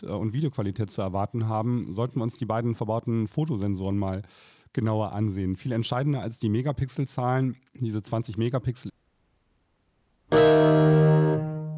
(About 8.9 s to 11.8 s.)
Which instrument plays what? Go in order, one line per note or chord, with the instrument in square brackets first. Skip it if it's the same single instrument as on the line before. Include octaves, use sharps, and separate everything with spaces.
[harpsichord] D#2 E5 [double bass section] D#3